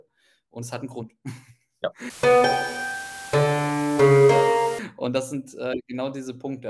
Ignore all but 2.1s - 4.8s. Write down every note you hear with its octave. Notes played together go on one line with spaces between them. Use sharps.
B3
G5
D3
C#3
A#3